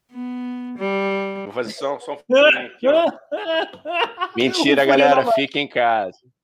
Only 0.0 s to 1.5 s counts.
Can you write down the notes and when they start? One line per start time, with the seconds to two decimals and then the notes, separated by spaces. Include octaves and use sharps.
0.12 B3
0.78 G3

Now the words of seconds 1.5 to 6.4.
Vou fazer só, só um Mentira, galera. Fica em casa.